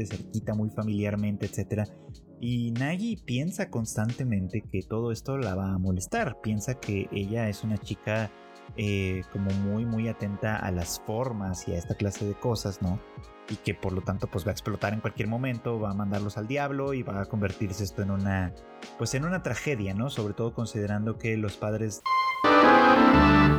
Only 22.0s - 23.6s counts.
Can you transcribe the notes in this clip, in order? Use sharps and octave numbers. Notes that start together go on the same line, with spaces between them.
C6
D4 D#4 G4 A4 B4 D5
B3 C#4 E4 G#4 C5 G5
A#3 C4 D4 E4 A4
D2 G3 D4 A4 E5 A5